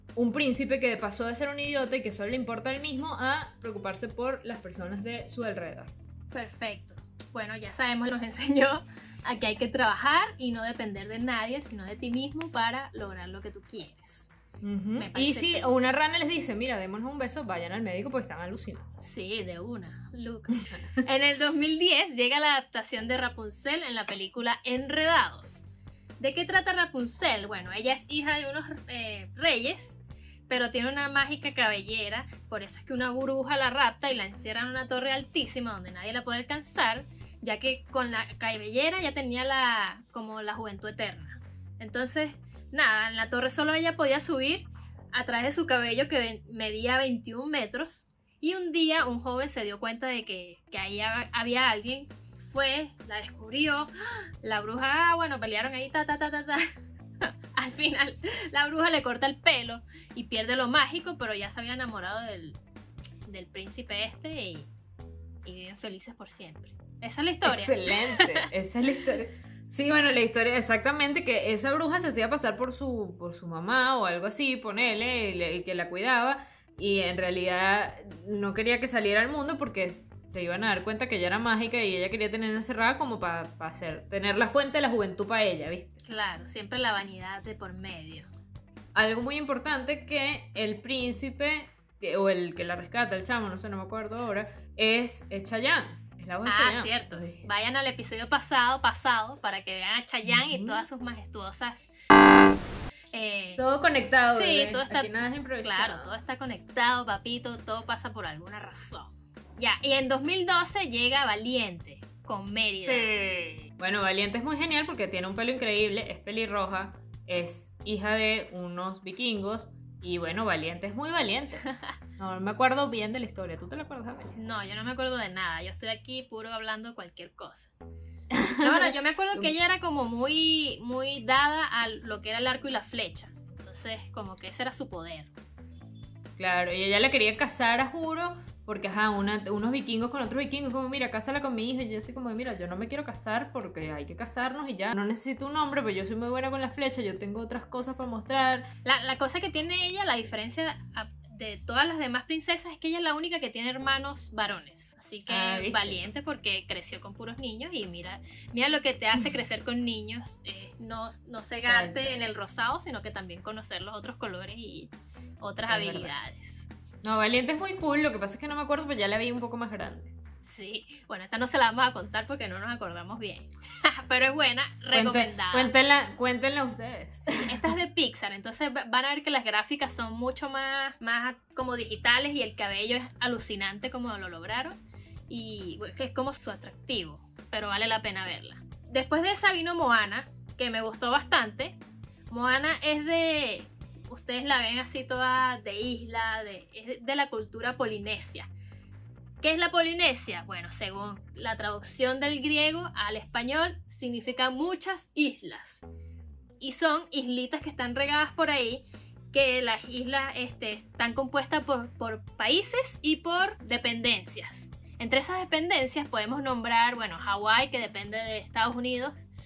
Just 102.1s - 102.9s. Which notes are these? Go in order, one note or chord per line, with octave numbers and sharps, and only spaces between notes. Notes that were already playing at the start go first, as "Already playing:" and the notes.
Already playing: G2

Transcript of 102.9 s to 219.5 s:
eh, Todo conectado. Sí, bebé. todo está- Aquí nada es improvisado. Claro, todo está conectado, papito, todo pasa por alguna razón. Ya, y en 2012 llega Valiente con Mérida. Sí. Bueno, Valiente es muy genial porque tiene un pelo increíble, es pelirroja, es hija de unos vikingos y bueno, Valiente es muy valiente. No me acuerdo bien de la historia. ¿Tú te la acuerdas, Amelia? No, yo no me acuerdo de nada. Yo estoy aquí puro hablando cualquier cosa. No, bueno, yo me acuerdo que ella era como muy, muy dada a lo que era el arco y la flecha. Entonces, como que ese era su poder. Claro, y ella la quería casar, a juro, porque ajá, una- unos vikingos con otros vikingos, como mira, cásala con mi hija, y yo así como, mira, yo no me quiero casar porque hay que casarnos y ya, no necesito un hombre, pero yo soy muy buena con la flecha, yo tengo otras cosas para mostrar. La, la cosa que tiene ella, la diferencia de todas las demás princesas, es que ella es la única que tiene hermanos varones. Así que Ah, valiente porque creció con puros niños y mira, mira lo que te hace crecer con niños. eh, no, no cegarte en el rosado, sino que también conocer los otros colores y otras Es verdad. No, Valiente es muy cool, lo que pasa es que no me acuerdo, pero ya la vi un poco más grande. Sí, bueno, esta no se la vamos a contar porque no nos acordamos bien. Pero es buena, recomendada. Cuéntenla, cuéntenla ustedes. Esta es de Pixar, entonces va- van a ver que las gráficas son mucho más, más como digitales y el cabello es alucinante como lo lograron. Y es como su atractivo, pero vale la pena verla. Después de esa vino Moana, que me gustó bastante. Moana es de, ustedes la ven así toda de isla, de, de la cultura polinesia. ¿Qué es la Polinesia? Bueno, según la traducción del griego al español, significa muchas islas. Y son islitas que están regadas por ahí, que las islas este, están compuestas por, por países y por dependencias. Entre esas dependencias podemos nombrar, bueno, Hawái, que depende de Estados Unidos,